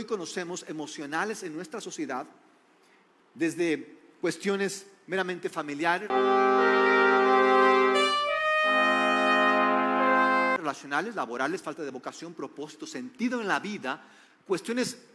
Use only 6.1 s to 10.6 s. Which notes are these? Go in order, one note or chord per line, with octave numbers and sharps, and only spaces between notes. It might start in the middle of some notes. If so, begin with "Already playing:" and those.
Already playing: G#3 C4 G4
A#4
C5
D5
D#5
G#3 C4 F4
C5